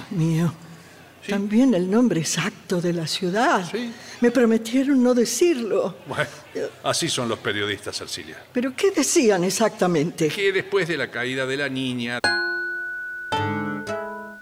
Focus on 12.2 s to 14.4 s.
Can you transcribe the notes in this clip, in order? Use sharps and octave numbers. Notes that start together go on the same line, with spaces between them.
F4 G#5 F#6
G#2 D3 A4
G#3 E4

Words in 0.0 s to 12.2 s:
mío. También el nombre exacto de la ciudad. Sí. Me prometieron no decirlo. Bueno, así son los periodistas, Arcilia. ¿Pero qué decían exactamente? Que después de la caída de la niña,